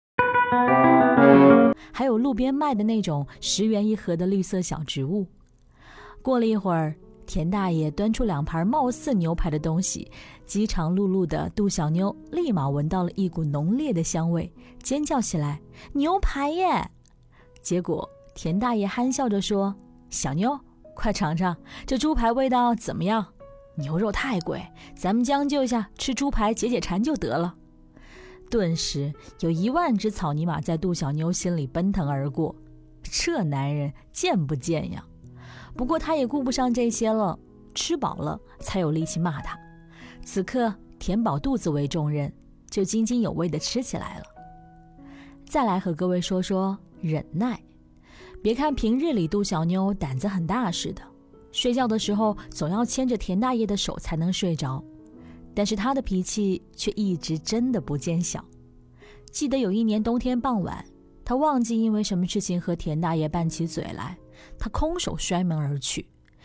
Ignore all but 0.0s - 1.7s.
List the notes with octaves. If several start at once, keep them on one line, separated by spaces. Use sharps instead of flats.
B4
B4
B3
C3 G4
E4
B3
C#3 A#3
F#3
A#3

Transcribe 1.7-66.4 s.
还有路边卖的那种十元一盒的绿色小植物。过了一会儿，田大爷端出两盘貌似牛排的东西，饥肠辘辘的杜小妞立马闻到了一股浓烈的香味，尖叫起来：“牛排耶！”结果田大爷憨笑着说。小妞，快尝尝这猪排味道怎么样？牛肉太贵，咱们将就一下，吃猪排解解馋就得了。顿时有一万只草泥马在杜小妞心里奔腾而过，这男人贱不贱呀？不过他也顾不上这些了，吃饱了才有力气骂他。此刻填饱肚子为重任，就津津有味地吃起来了。再来和各位说说忍耐。别看平日里杜小妞胆子很大似的，睡觉的时候总要牵着田大爷的手才能睡着，但是她的脾气却一直真的不见小。记得有一年冬天傍晚，她忘记因为什么事情和田大爷拌起嘴来，她空手摔门而去。